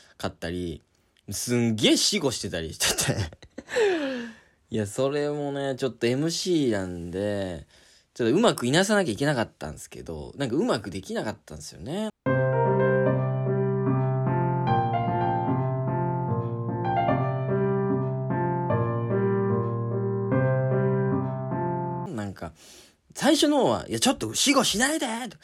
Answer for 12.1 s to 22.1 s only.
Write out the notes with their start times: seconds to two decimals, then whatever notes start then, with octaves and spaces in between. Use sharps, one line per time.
12.26 C3 C5
12.52 A#4
12.65 G3
12.80 C5
13.06 C3 D5
13.46 G3
13.86 C3
14.26 F3
14.67 A#2 G5
14.93 F5
15.08 F3
15.21 G5
15.47 C3
15.87 F3
16.28 A#2
16.68 F3
16.85 G5
16.96 F5
17.08 C3 D5
17.48 G3
17.90 C3
18.30 F3
18.70 A#2 D5
19.10 G3
19.50 A#2
19.91 G3
20.32 C3 C5
20.71 G3
21.12 C3
21.51 F3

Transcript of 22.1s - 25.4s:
なんか、最初の方は、いや、ちょっと死後しないで